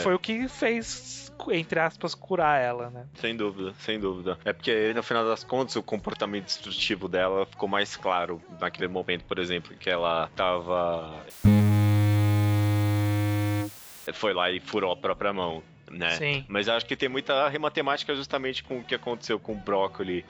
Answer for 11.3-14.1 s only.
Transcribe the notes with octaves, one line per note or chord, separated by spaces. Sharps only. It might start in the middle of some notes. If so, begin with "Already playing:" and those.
G#2 G#3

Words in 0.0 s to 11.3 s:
foi o que fez, entre aspas, curar ela, né? Sem dúvida, sem dúvida. É porque no final das contas o comportamento destrutivo dela ficou mais claro naquele momento, por exemplo, que ela tava.